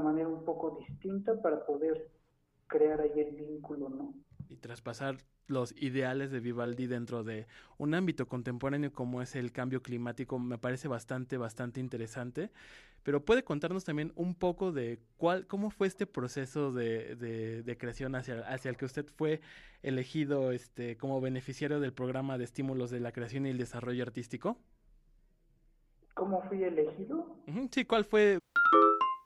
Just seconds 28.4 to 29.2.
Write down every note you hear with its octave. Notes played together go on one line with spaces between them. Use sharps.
F6
E6
E4 G#4 C5 D6
E6
C6